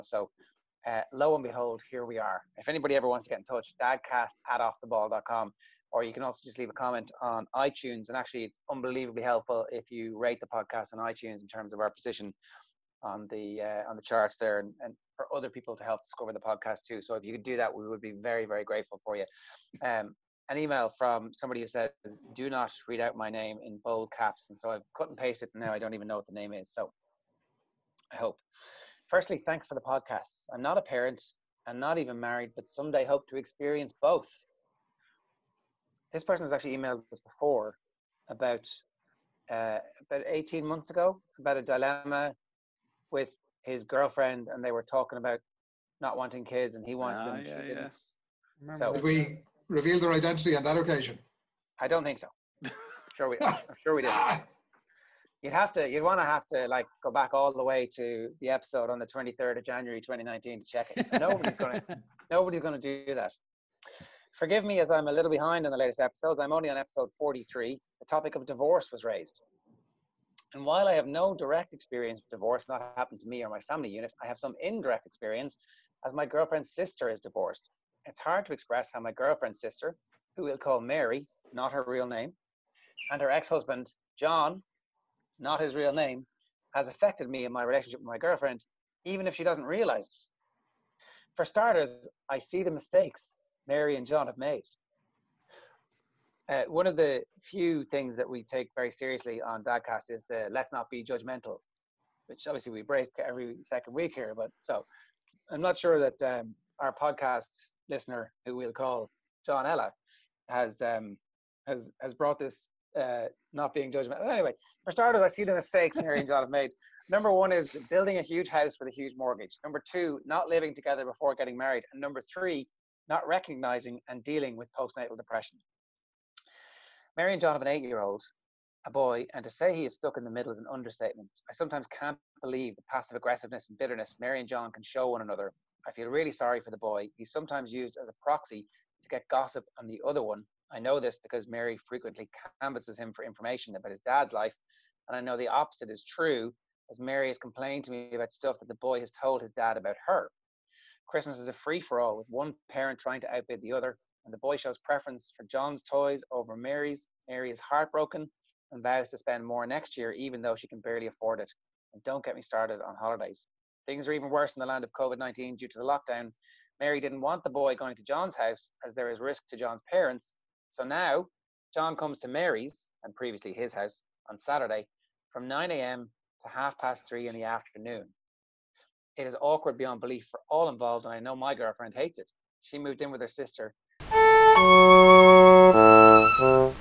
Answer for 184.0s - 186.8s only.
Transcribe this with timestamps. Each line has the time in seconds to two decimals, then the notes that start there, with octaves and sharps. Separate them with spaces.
184.13 A4
184.58 F#3 C#6
185.74 A2 E6
186.40 C3